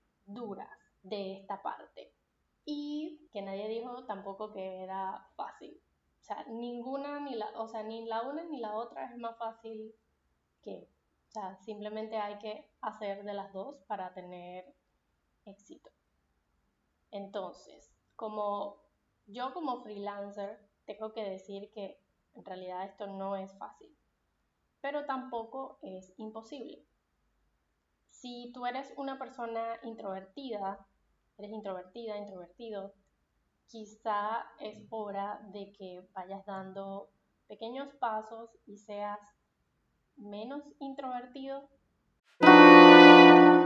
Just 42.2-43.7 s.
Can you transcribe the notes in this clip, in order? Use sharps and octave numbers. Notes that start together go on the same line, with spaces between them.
F3 D4 D#4 F#4 B4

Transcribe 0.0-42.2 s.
duras de esta parte. Y que nadie dijo tampoco que era fácil. O sea, ninguna ni la, o sea, ni la una ni la otra es más fácil que, o sea, simplemente hay que hacer de las dos para tener éxito. Entonces, como yo como freelancer tengo que decir que en realidad esto no es fácil, pero tampoco es imposible. Si tú eres una persona introvertida, eres introvertida, introvertido, quizá es hora de que vayas dando pequeños pasos y seas menos introvertido.